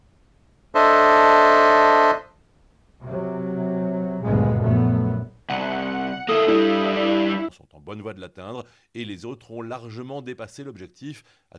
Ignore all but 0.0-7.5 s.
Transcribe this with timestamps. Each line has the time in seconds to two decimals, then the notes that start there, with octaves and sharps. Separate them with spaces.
0.75 D4 A4 C5 D#5 E5
3.06 C3 F#3
4.24 F#1 D2 G2 A#2 G#3 B3
4.61 A#1 F#2 A3 B3
5.50 C2 F#5
6.28 A#3 E4 A4 D#6
6.48 G3 D4 E4